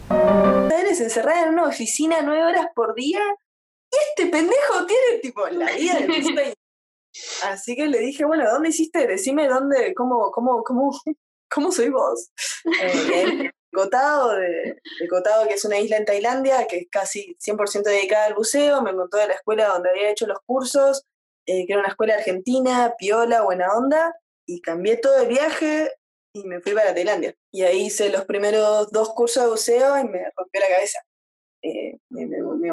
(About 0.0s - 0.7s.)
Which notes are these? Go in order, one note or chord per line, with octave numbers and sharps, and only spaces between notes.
F#3 D#5
G3 D5
C4 D5